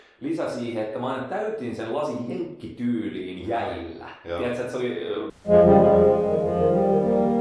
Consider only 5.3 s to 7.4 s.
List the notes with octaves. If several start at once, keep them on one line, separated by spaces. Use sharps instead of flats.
F2 F3 G#3
C#3 F3 G3
F2 F3 G#3
C#3 F3
F2
D#3
F2 F3
D#3
D#2 G3
D#3
D#2 G3 A#3
D#3